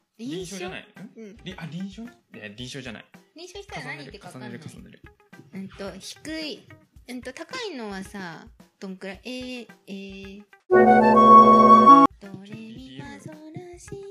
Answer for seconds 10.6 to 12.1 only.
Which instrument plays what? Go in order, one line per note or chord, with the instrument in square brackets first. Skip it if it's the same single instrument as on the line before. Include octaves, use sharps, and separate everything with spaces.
[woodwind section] C#2 B2 A3 [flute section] F#4
[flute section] F#5
A5
C#6
[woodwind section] E3 C#4